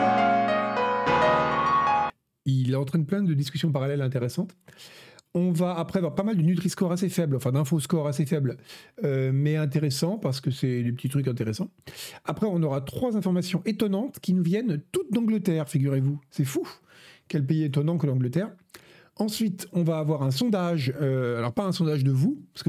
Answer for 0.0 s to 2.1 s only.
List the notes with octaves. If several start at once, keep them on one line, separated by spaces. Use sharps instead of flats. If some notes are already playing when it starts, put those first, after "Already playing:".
Already playing: A#2 G#3 C#4 F#5
F5
D#5
B4
D#2 C#3 F3 B4
D#5
C#6
C#6
G#5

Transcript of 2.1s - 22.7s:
Il entraîne plein de discussions parallèles intéressantes. On va après avoir pas mal de Nutri-Score assez faibles, enfin d'info-score assez faibles, euh, mais intéressants parce que c'est des petits trucs intéressants. Après, on aura trois informations étonnantes qui nous viennent toutes d'Angleterre, figurez-vous. C'est fou. Quel pays étonnant que l'Angleterre? Ensuite, on va avoir un sondage, euh, alors pas un sondage de vous, parce que